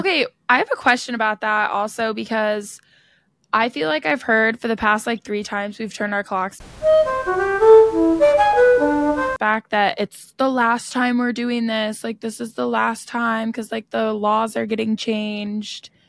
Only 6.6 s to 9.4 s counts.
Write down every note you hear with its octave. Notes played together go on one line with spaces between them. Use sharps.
D#5
C5
F#4
G4
A4
E4
D5
G#5
B4
D4
C5